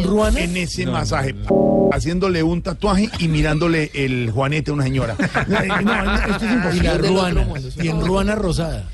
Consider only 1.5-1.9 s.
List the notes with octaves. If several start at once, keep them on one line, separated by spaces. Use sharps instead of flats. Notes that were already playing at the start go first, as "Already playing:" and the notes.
Already playing: D#2 C#3 G3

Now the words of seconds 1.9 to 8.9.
haciéndole un tatuaje y mirándole el juanete a una señora. No, no, esto es Y imposible. la otro ruana. Y en ruana rosada.